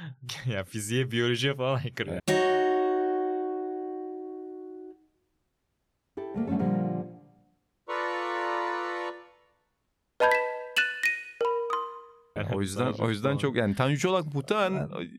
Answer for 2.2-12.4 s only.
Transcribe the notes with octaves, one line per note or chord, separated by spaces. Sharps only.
D#4 F#4 C#5
E4 G4 A4
D2 A3 A#3
D3 F#3 A3 C#4 A4
A#2 D3 F3 G3 A#3 A#4
F4 A4 B4 D5 A#5 C#6
B4 D#5 A5 B5 G6 G#6
B6 E7
F#6 A6 D#7 E7 F#7
A#6 D#7
A#4 B5
C6 D#6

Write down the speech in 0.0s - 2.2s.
ya fiziğe, biyolojiye falan aykırı yani.